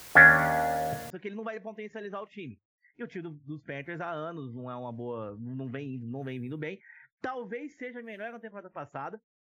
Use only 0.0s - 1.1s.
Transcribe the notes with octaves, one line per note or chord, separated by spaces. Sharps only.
D#2 C#4 D4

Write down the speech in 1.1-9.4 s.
Só que ele não vai potencializar o time. E o time do, dos Panthers há anos não é uma boa. não vem, não vem vindo bem. Talvez seja melhor na temporada passada,